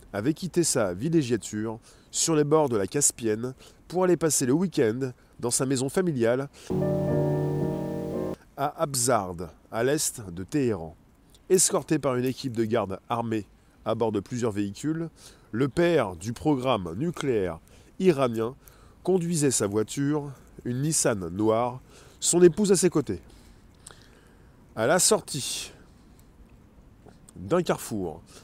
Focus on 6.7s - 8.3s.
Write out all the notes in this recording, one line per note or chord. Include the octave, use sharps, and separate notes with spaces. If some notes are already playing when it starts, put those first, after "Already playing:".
Already playing: F#1 F#2 D3 F#3 A#3
D5
F#1 F#2 D3 F#3 A#3 D5
F#1 F#2 F#3 A#3 D#4
F#3 A#3 D#4 C5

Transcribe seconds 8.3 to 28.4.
à Abzard, à l'est de Téhéran. Escorté par une équipe de garde armée à bord de plusieurs véhicules, le père du programme nucléaire iranien conduisait sa voiture, une Nissan noire, son épouse à ses côtés. À la sortie d'un carrefour,